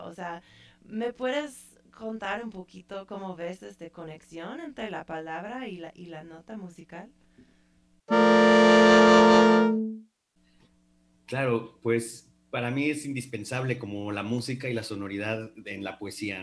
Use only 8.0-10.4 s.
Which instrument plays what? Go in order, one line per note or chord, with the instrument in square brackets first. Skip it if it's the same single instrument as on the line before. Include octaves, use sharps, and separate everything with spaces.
[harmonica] F3 A#4 D5 [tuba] A3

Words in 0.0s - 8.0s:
O sea, ¿me puedes contar un poquito cómo ves esta conexión entre la palabra y la, y la nota musical?